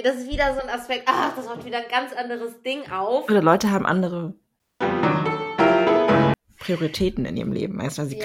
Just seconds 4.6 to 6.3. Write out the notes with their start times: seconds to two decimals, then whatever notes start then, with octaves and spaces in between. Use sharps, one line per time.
4.80 F2 G3 B3
5.03 D#3 F#3 D4
5.25 A4
5.58 F3 F#3 E4 F4 G4 A#4
5.87 B3 E4 G#4 A4 B4
6.08 C#2 G2 E3 A3 B4 G#5